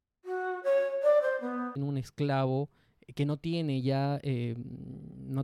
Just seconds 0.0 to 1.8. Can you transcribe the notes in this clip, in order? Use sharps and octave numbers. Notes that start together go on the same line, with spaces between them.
F#4
C#5
D5
C5
B3